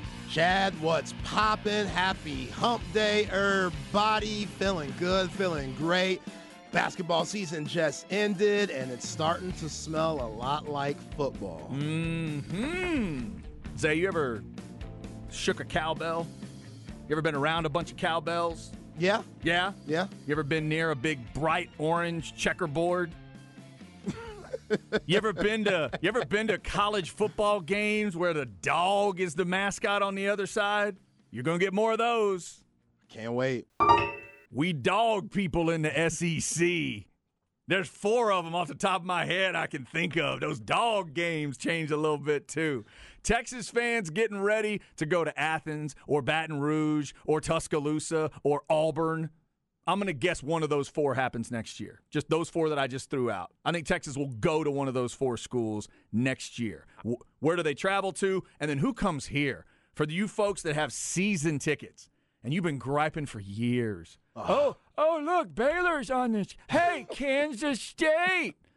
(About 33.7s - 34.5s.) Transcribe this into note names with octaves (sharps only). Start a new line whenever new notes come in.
D6
A#5
E7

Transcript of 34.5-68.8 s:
We dog people in the SEC. There's four of them off the top of my head I can think of. Those dog games changed a little bit too. Texas fans getting ready to go to Athens or Baton Rouge or Tuscaloosa or Auburn. I'm going to guess one of those four happens next year. Just those four that I just threw out. I think Texas will go to one of those four schools next year. Wh- Where do they travel to? And then who comes here? For you folks that have season tickets and you've been griping for years. Oh, oh, look, Baylor's on this. Hey, Kansas State.